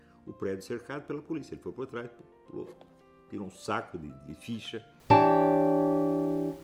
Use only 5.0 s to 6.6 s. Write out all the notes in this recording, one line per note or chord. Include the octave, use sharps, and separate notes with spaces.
E3 D4 G4 C#5 A5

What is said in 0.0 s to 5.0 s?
O prédio cercado pela polícia. Ele foi por trás, pulou, tirou um saco de, de ficha,